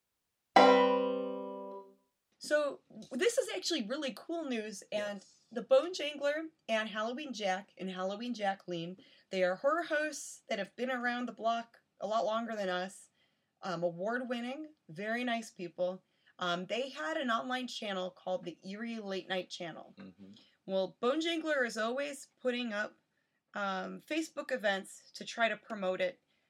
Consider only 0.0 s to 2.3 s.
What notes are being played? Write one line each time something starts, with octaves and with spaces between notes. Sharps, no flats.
G3 C4 B4 B5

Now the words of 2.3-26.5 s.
So this is actually really cool news, and Yes. the Bone Jangler and Halloween Jack and Halloween Jacqueline, they are horror hosts that have been around the block a lot longer than us. Um, award winning, very nice people. Um, they had an online channel called the Eerie Late Night Channel. Mhm. Well, Bone Jangler is always putting up um, Facebook events to try to promote it,